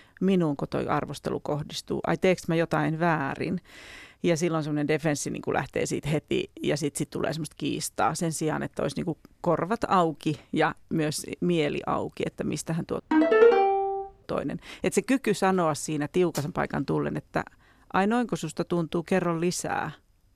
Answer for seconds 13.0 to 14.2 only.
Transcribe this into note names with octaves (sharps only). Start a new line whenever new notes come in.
D#4
E5
A4
A#4
G4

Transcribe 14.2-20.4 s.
toinen. Että se kyky sanoa siinä tiukasen paikan tullen, että ai susta tuntuu, kerro lisää.